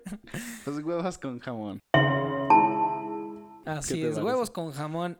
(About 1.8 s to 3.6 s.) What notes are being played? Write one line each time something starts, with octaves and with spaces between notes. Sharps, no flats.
C#3 E5 C6 F#7
G#3 E4 A5